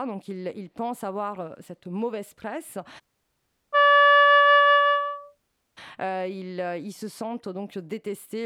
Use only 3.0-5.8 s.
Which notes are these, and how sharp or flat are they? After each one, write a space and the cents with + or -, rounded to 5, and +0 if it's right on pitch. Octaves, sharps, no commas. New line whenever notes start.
D5 -35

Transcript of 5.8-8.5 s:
ils, ils, se sentent donc détestés.